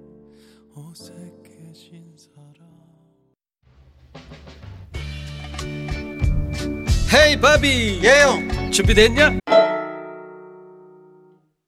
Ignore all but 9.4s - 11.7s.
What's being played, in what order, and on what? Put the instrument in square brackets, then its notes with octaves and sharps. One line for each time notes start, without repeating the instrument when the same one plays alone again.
[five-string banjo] D#3 F#3 A4 E5